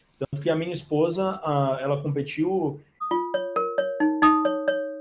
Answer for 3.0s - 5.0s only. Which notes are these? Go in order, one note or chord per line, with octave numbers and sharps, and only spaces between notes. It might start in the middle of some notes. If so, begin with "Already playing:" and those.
Already playing: D#6
F4
C#5
A#4
C#5
D#4
D#4 D#6
C#5
C#5